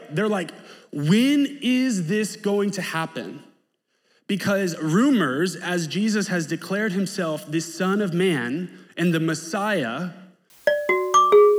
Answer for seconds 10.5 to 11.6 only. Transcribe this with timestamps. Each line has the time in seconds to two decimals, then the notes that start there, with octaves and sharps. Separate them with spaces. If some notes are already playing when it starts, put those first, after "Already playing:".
10.67 D5
10.89 F#4
11.14 D6
11.32 G#4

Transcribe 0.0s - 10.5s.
They're like, when is this going to happen? Because rumors, as Jesus has declared himself the Son of Man and the Messiah,